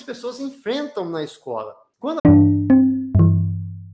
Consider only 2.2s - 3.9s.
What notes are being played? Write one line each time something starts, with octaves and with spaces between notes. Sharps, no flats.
G2 E3 D4
C4
G2 E3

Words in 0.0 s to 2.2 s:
pessoas enfrentam na escola. Quando